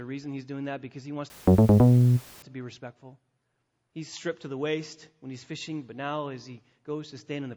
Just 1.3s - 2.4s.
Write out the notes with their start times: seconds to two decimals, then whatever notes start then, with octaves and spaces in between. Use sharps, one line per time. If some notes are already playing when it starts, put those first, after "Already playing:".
1.47 F#2
1.58 A2
1.69 G#2
1.80 B2